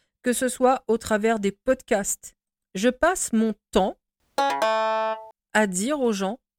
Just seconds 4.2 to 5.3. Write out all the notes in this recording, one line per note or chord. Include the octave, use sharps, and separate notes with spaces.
C#4
C#3
A3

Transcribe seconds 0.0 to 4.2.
que ce soit au travers des podcasts. Je passe mon temps